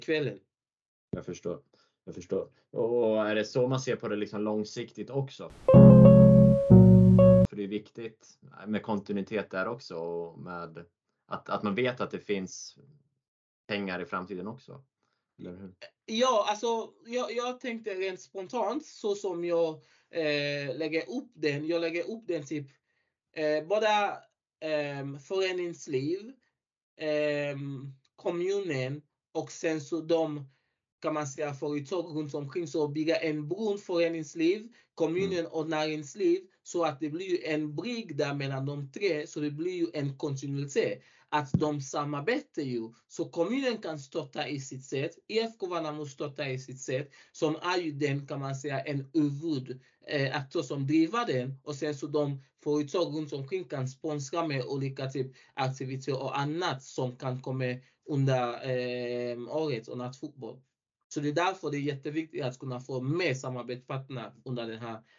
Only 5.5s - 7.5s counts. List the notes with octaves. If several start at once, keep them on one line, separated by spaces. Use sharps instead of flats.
C5
C2 C3 F3 G#3 C#5
C5
C#5
C2 A#2 F#3
C#5